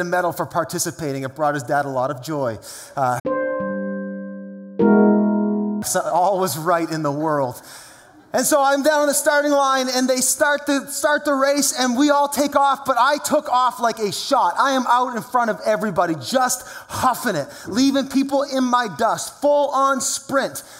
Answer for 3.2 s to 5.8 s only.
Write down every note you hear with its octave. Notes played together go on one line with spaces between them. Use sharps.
D4 C5
G3
G#3 B3 E4 F#4 A#4